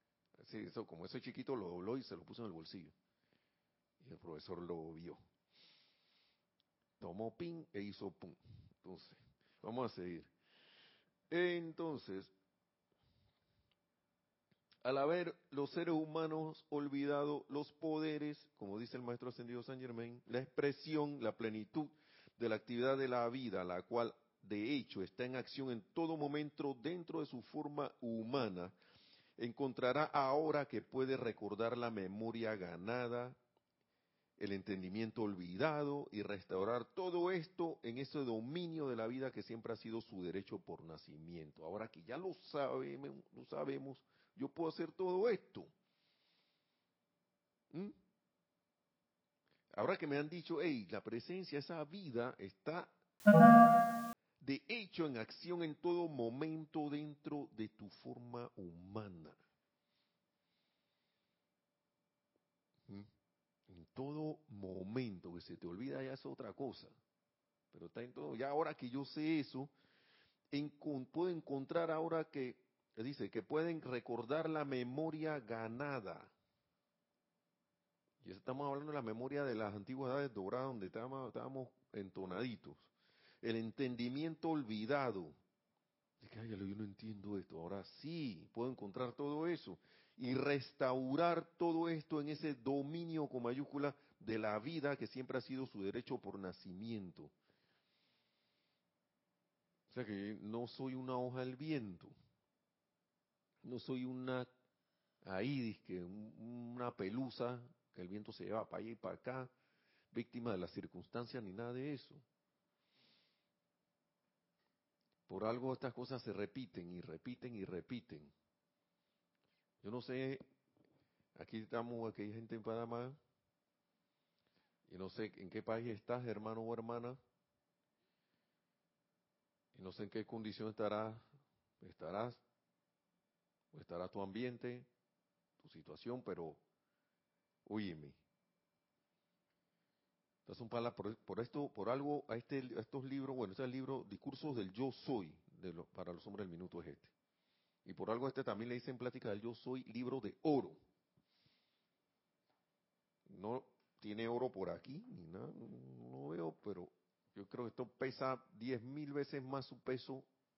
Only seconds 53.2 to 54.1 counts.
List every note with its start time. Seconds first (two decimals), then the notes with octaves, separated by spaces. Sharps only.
53.27 G#3
53.33 E3
53.40 A#3